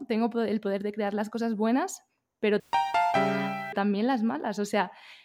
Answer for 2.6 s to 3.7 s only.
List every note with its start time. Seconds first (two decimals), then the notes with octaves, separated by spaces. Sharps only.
2.73 G5 A#5
2.94 F5 A5
3.14 C#3 G3 E5 G5